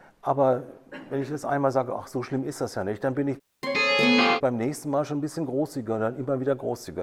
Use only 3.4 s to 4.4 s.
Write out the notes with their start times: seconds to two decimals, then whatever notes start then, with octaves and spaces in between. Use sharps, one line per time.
3.63 C4 C#5 C6
3.76 G#4 A4
3.99 A3 B3 F#5
4.19 F4 G4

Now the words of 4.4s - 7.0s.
beim nächsten Mal schon ein bisschen großzügiger dann immer wieder großzügiger.